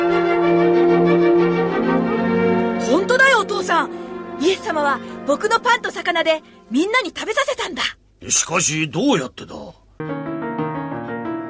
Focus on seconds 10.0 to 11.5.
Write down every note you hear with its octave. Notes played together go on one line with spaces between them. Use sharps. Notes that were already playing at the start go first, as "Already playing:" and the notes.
Already playing: D#3
C#4
E4
A#3
D#3
C#4
A#2
A#3
E4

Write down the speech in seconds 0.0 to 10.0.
当だよお父さん。イエス様は僕のパンと魚でみんなに食べさせたんだ。しかしどうやってだ？